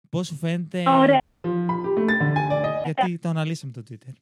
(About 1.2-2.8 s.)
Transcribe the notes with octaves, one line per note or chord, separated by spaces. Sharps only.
F3
B5
G4
A3
A6
D3
G#5
D5
D#5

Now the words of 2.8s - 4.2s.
γιατί το αναλύσαμε το Twitter.